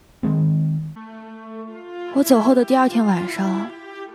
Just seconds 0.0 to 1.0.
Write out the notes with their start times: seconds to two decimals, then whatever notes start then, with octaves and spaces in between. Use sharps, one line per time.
0.23 D#3 F#3 G#3 C4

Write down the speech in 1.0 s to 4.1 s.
我走后的第二天晚上，